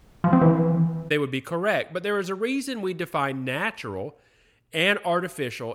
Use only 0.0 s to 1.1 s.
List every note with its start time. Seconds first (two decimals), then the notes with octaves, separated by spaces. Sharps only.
0.24 F3
0.33 C4
0.41 E3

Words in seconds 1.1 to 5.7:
they would be correct, but there is a reason we define natural and artificial